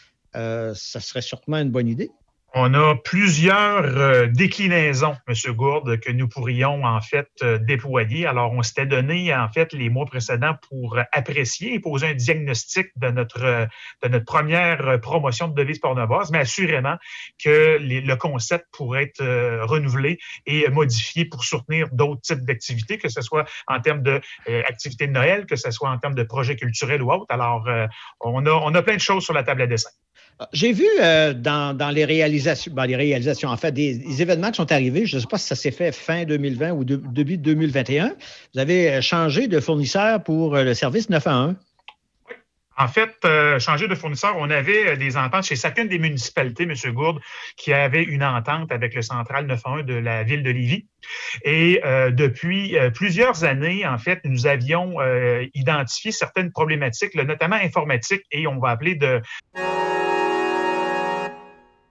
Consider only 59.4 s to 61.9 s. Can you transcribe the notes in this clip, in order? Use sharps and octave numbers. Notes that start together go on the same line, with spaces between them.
E2 F#3 G#5 A#5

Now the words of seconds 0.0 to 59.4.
euh, ça serait sûrement une bonne idée. On a plusieurs euh, déclinaisons, M. Gourde, que nous pourrions en fait euh, déployer. Alors, on s'était donné en fait les mois précédents pour apprécier et poser un diagnostic de notre euh, de notre première promotion de devises pornevoises, mais assurément que les- le concept pourrait être euh, renouvelé et modifié pour soutenir d'autres types d'activités, que ce soit en termes de euh, activités de Noël, que ce soit en termes de projets culturels ou autres. Alors, euh, on a on a plein de choses sur la table à dessin. J'ai vu euh, dans, dans les réalisations, ben, les réalisations, en fait, des, événements qui sont arrivés. Je ne sais pas si ça s'est fait fin 2020 ou début 2021. Vous avez euh, changé de fournisseur pour euh, le service 911. En fait, euh, changer de fournisseur, on avait euh, des ententes chez chacune des municipalités, M. Gourde, qui avait une entente avec le central 911 de la ville de Lévis. Et euh, depuis plusieurs années, en fait, nous avions identifié certaines problématiques, notamment informatiques et on va appeler de,